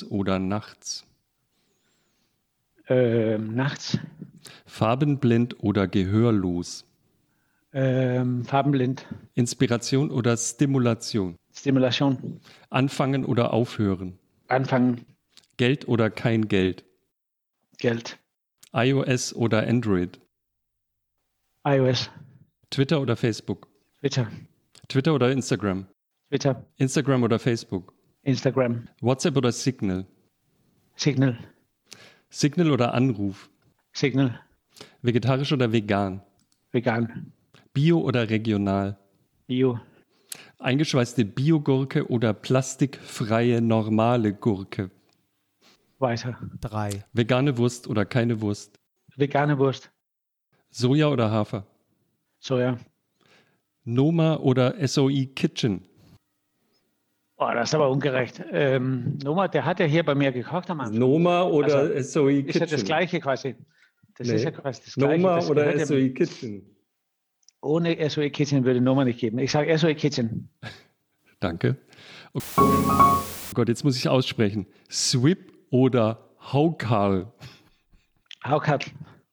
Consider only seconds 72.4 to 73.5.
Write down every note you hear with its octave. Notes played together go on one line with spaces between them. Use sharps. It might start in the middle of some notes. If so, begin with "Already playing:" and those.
F#1 F2 C#3 G#3 C#6
D#6
C#6